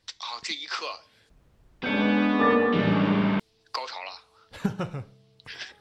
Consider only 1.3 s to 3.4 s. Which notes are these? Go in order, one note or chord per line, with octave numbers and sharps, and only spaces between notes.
G#3 B3 C#4 D4 G6 C#7
A#3 D6 A6
A1 A2 G3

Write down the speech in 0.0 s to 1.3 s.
啊，这一刻